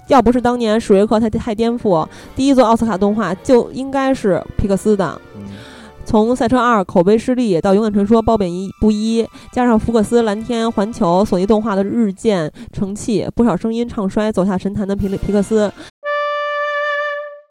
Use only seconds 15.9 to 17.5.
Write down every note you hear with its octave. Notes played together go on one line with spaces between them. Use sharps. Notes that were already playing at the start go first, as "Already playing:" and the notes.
D5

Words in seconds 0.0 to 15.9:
要不是当年史瑞克太太颠覆，第一座奥斯卡动画就应该是皮克斯的。从赛车二口碑失利到勇敢传说褒贬一不一，加上福克斯、蓝天、环球、索尼动画的日渐成器，不少声音唱衰走下神坛的皮皮克斯，